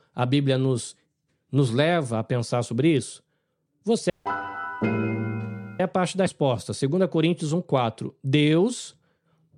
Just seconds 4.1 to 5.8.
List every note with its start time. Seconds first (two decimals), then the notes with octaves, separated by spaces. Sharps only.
4.26 G5 B5 D#6 E6 F#6
4.81 A2 G3 A#3 F6 C7 D#7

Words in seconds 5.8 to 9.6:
é parte da resposta. 2 Coríntios 1,4. Deus,